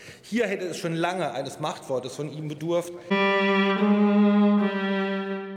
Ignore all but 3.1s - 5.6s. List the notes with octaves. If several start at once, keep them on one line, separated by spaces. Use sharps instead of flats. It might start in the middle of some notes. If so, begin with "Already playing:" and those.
Already playing: G3
G#3
G3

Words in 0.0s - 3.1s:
Hier hätte es schon lange eines Machtwortes von ihm bedurft,